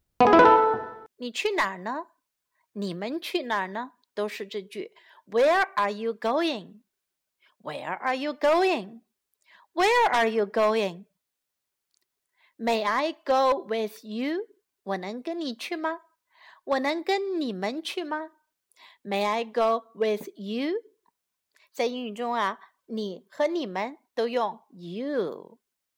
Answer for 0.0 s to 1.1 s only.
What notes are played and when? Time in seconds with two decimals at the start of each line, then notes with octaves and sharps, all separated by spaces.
0.21 B3
0.27 G#4
0.33 E4
0.39 B4
0.45 A4